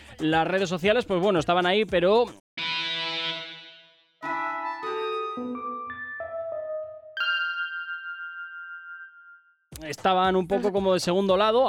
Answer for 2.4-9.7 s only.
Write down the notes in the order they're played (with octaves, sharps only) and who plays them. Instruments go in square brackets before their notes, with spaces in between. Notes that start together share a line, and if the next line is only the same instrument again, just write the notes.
[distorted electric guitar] E4 B4
[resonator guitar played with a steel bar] D4 E4 G#5 [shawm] E5 [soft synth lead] B5
[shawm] A5
[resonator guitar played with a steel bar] F#4 G4 [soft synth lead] A4 [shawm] D#6
[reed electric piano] B3
D6
A6
E5
D#5
[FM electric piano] F6 G6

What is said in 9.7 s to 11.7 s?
estaban un poco como de segundo lado.